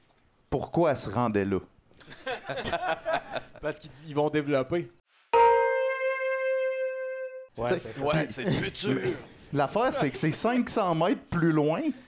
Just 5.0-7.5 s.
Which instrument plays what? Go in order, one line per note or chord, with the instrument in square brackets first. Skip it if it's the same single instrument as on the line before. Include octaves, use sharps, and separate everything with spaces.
[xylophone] A#4 A#5 [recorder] C5